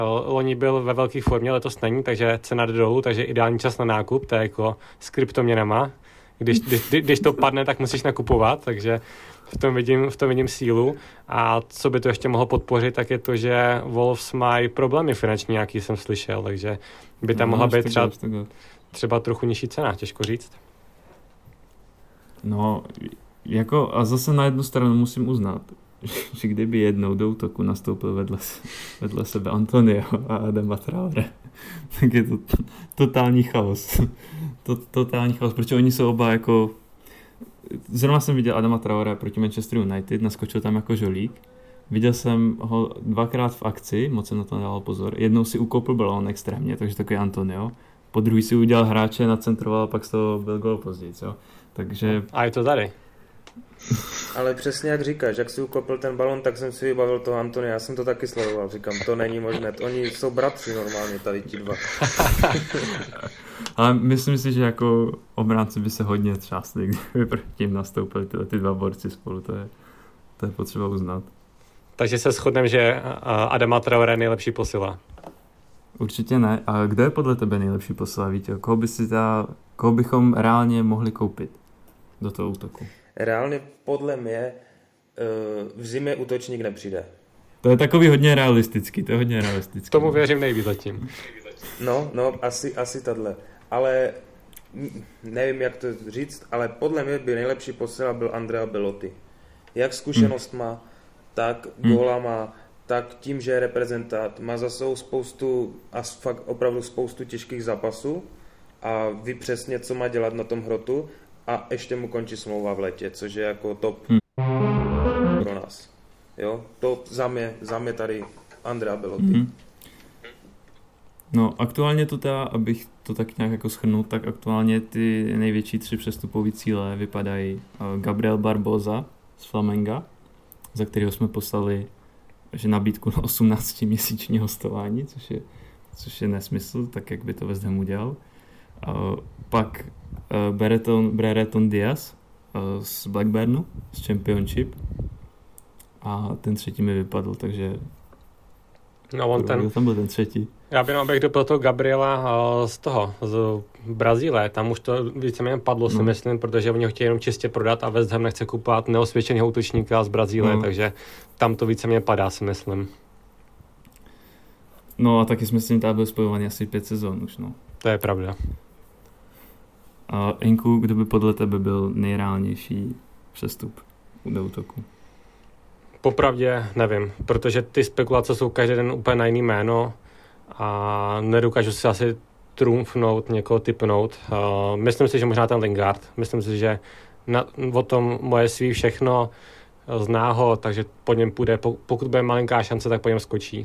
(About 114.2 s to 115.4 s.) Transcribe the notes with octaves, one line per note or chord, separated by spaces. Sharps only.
C3
G#3
B1
D2
B3
F3